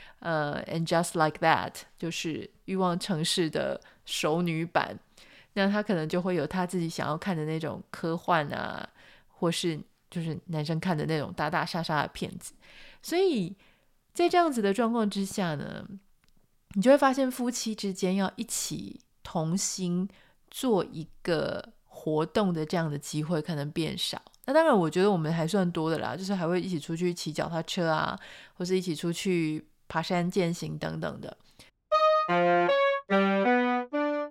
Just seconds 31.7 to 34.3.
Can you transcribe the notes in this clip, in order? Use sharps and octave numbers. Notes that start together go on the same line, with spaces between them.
D#5
F3
C#5
G3
B3
D4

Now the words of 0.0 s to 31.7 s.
呃《And Just Like That》，就是《欲望城市》的熟女版。那他可能就会有他自己想要看的那种科幻啊，或是就是男生看的那种打打杀杀的片子。所以在这样子的状况之下呢，你就会发现夫妻之间要一起同心做一个。活动的这样的机会可能变少，那当然我觉得我们还算多的啦，就是还会一起出去骑脚踏车啊，或是一起出去爬山健行等等的。